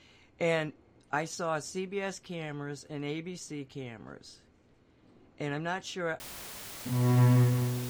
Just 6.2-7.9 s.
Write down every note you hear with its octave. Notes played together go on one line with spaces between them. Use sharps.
B2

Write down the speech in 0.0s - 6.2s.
and I saw CBS cameras and ABC cameras, and I'm not sure.